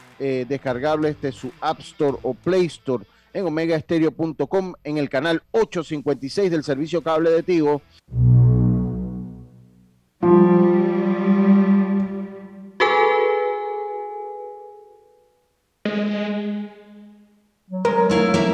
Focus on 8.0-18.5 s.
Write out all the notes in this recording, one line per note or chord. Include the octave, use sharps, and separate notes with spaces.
B1
F3 G3
F#4 G#4 A4 B4 G#5
G#3
F#3
G#3 A#4
A3 E4 F5
A#3 E4 E5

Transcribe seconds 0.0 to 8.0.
eh, descargable desde su App Store o Play Store en omegaestereo.com en el canal 856 del servicio cable de Tigo.